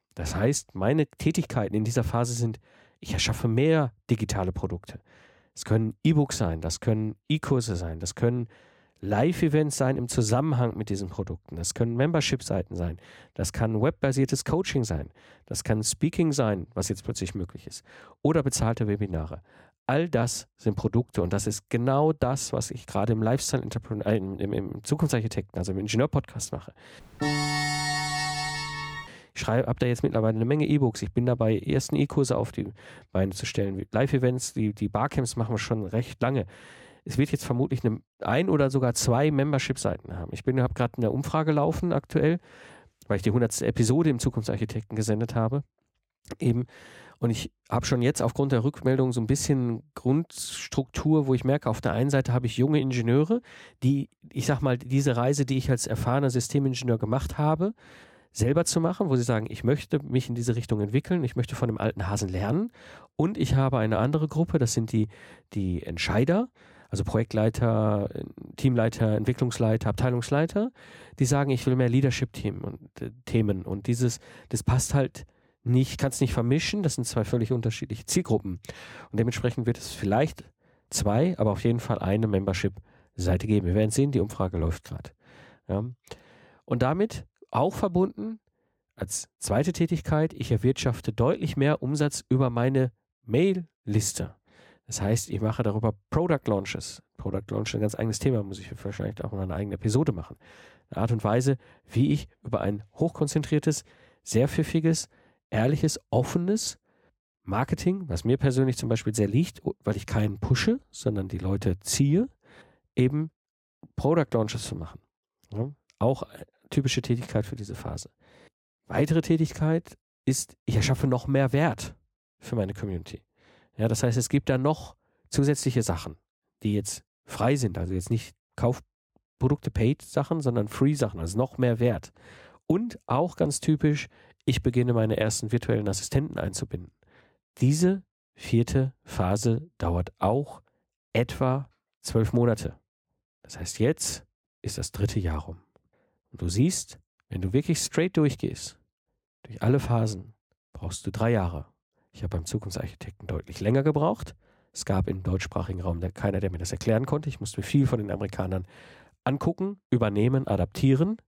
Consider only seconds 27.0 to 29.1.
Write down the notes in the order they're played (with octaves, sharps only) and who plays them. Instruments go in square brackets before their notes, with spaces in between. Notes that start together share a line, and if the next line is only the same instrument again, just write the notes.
[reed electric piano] D3 [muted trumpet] A4 [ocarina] F#5 [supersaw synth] A#5 C#6 A#6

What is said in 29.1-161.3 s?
Ich schreibe, habe da jetzt mittlerweile eine Menge E-Books. Ich bin dabei, ersten E-Kurse auf die Beine zu stellen. Live-Events, die, die Barcamps machen wir schon recht lange. Es wird jetzt vermutlich eine, ein oder sogar zwei Membership-Seiten haben. Ich bin, habe gerade eine Umfrage laufen aktuell, weil ich die 100. Episode im Zukunftsarchitekten gesendet habe eben. Und ich habe schon jetzt aufgrund der Rückmeldung so ein bisschen Grundstruktur, wo ich merke, auf der einen Seite habe ich junge Ingenieure, die, ich sag mal, diese Reise, die ich als erfahrener Systemingenieur gemacht habe, selber zu machen, wo sie sagen, ich möchte mich in diese Richtung entwickeln, ich möchte von dem alten Hasen lernen. Und ich habe eine andere Gruppe, das sind die, die Entscheider, also Projektleiter, Teamleiter, Entwicklungsleiter, Abteilungsleiter, die sagen, ich will mehr Leadership-Themen und äh, Themen. Und dieses, das passt halt nicht, kannst nicht vermischen. Das sind zwei völlig unterschiedliche Zielgruppen. Und dementsprechend wird es vielleicht zwei, aber auf jeden Fall eine Membership-Seite geben. Wir werden sehen, die Umfrage läuft gerade. Ja. Und damit auch verbunden als zweite Tätigkeit, ich erwirtschafte deutlich mehr Umsatz über meine Mail-Liste. Das heißt, ich mache darüber Product Launches. Product Launch ein ganz eigenes Thema, muss ich wahrscheinlich auch mal eine eigene Episode machen. Eine Art und Weise, wie ich über ein hochkonzentriertes, sehr pfiffiges, ehrliches, offenes Marketing, was mir persönlich zum Beispiel sehr liegt, weil ich keinen pushe, sondern die Leute ziehe, eben Product Launches zu machen. Ja, auch typische Tätigkeit für diese Phase. Weitere Tätigkeit ist, ich erschaffe noch mehr Wert für meine Community. Ja, das heißt, es gibt da noch zusätzliche Sachen, die jetzt frei sind, also jetzt nicht Kaufprodukte Paid Sachen, sondern Free Sachen, also noch mehr Wert. Und auch ganz typisch, ich beginne meine ersten virtuellen Assistenten einzubinden. Diese vierte Phase dauert auch etwa zwölf Monate. Das heißt, jetzt ist das dritte Jahr rum. Und du siehst, wenn du wirklich straight durchgehst, durch alle Phasen, brauchst du drei Jahre. Ich habe beim Zukunftsarchitekten deutlich länger gebraucht. Es gab im deutschsprachigen Raum keiner, der mir das erklären konnte. Ich musste mir viel von den Amerikanern angucken, übernehmen, adaptieren.